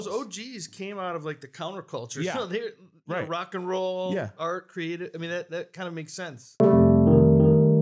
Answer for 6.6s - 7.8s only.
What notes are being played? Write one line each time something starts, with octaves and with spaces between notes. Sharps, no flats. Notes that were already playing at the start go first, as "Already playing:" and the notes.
Already playing: C3 G3 A3
F2
D#3
D#3